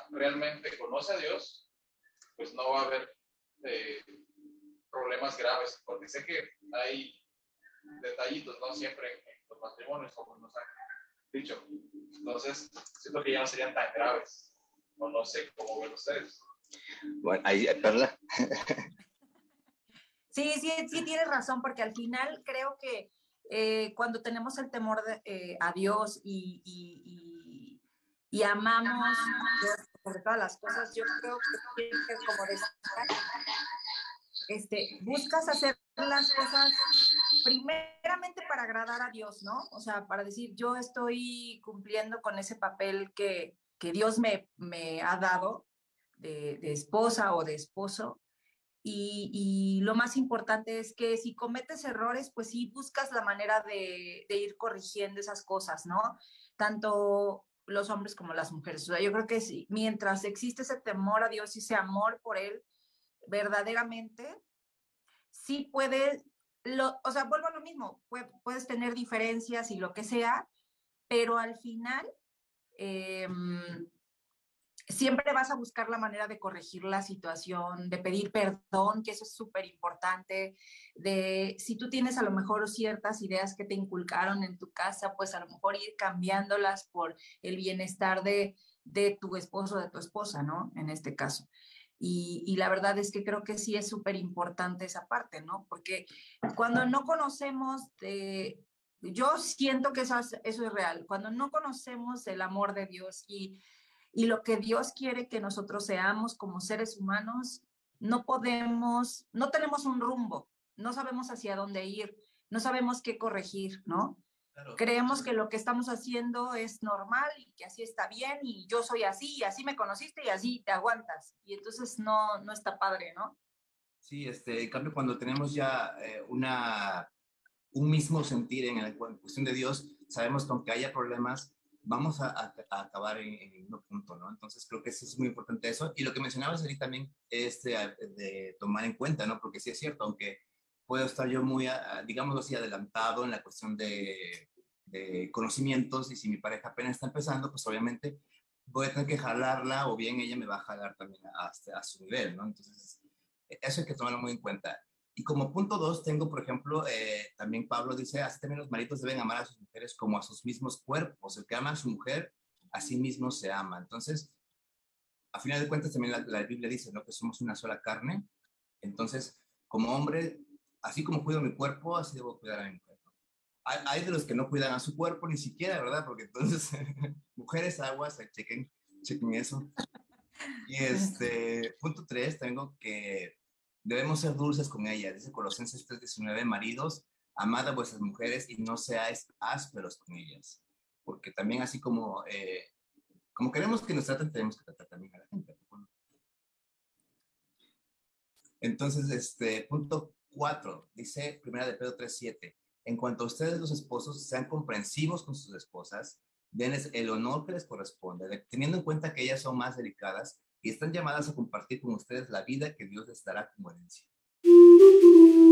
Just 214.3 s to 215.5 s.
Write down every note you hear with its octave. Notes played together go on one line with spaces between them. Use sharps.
F4
G4
F4
E4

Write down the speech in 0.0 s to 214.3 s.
realmente conoce a Dios, pues no va a haber eh, problemas graves, porque sé que hay detallitos, ¿no? Siempre en, los matrimonios, como nos han dicho. Entonces, siento que ya no serían tan graves, o no sé cómo ven ustedes. Bueno, ahí, Perla. Sí, sí, sí, tienes razón, porque al final creo que eh, cuando tenemos el temor de, eh, a Dios y, y, y, amamos sobre todas las cosas, yo creo que, como decía, este, buscas hacer las cosas primeramente para agradar a Dios, ¿no? O sea, para decir, yo estoy cumpliendo con ese papel que, que Dios me, me ha dado de, de esposa o de esposo y, lo más importante es que si cometes errores, pues sí buscas la manera de, ir corrigiendo esas cosas, ¿no? Tanto los hombres como las mujeres. O sea, yo creo que sí, mientras existe ese temor a Dios y ese amor por Él, verdaderamente, sí puedes, lo, o sea, vuelvo a lo mismo, puedes tener diferencias y lo que sea, pero al final, eh, siempre vas a buscar la manera de corregir la situación, de pedir perdón, que eso es súper importante, de si tú tienes a lo mejor ciertas ideas que te inculcaron en tu casa, pues a lo mejor ir cambiándolas por el bienestar de, de tu esposo, de tu esposa, ¿no? En este caso. Y, la verdad es que creo que sí es súper importante esa parte, ¿no? Porque cuando no conocemos. Yo siento que eso eso es real. Cuando no conocemos el amor de Dios y y lo que Dios quiere que nosotros seamos como seres humanos, no podemos, no tenemos un rumbo, no sabemos hacia dónde ir, no sabemos qué corregir, ¿no? Creemos que lo que estamos haciendo es normal y que así está bien y yo soy así y así me conociste y así te aguantas. Y entonces no, no está padre, ¿no? Sí, este, en cambio cuando tenemos ya eh, una, un mismo sentir en, la cuestión de Dios, sabemos que aunque haya problemas, vamos a, acabar en, un punto, ¿no? Entonces creo que eso es muy importante eso. Y lo que mencionabas ahorita también es de, tomar en cuenta, ¿no? Porque sí es cierto, aunque puedo estar yo muy, digamos así, adelantado en la cuestión de, conocimientos y si mi pareja apenas está empezando, pues obviamente voy a tener que jalarla o bien ella me va a jalar también a su nivel, ¿no? Entonces, eso hay que tomarlo muy en cuenta. Y como punto dos, tengo, por ejemplo, eh, también Pablo dice, así también los maridos deben amar a sus mujeres como a sus mismos cuerpos. El que ama a su mujer, a sí mismo se ama. Entonces, a final de cuentas, también la, Biblia dice, ¿no? Que somos una sola carne. Entonces, como hombre, así como cuido mi cuerpo, así debo cuidar a mi mujer. Hay, hay, de los que no cuidan a su cuerpo ni siquiera, ¿verdad? Porque entonces, mujeres aguas, chequen, chequen eso. Y este, punto tres, tengo que Debemos ser dulces con ellas, dice Colosenses 3:19, maridos, amad a vuestras mujeres y no seáis ásperos con ellas, porque también así como, eh, como queremos que nos traten, tenemos que tratar también a la gente. Entonces, este punto 4, dice Primera de Pedro 3:7, en cuanto a ustedes los esposos sean comprensivos con sus esposas, denles el honor que les corresponde, teniendo en cuenta que ellas son más delicadas y están llamadas a compartir con ustedes la vida que Dios les dará como herencia.